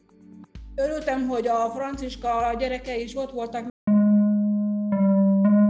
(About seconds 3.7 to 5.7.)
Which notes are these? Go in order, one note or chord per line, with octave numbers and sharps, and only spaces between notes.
G#3
G3
G#3